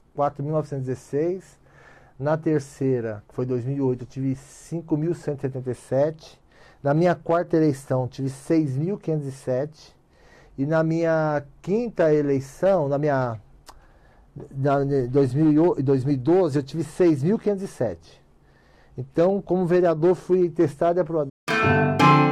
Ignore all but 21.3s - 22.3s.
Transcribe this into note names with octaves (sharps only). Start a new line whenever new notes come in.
E2 A3
G2 B2 D3
D3 F3 C4 A4 G#5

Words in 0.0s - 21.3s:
4.916. Na terceira, que foi 2008, eu tive 5.177. Na minha quarta eleição, tive 6.507. E na minha quinta eleição, na minha na 2012, eu tive 6.507. Então, como vereador, fui testado e aprovado.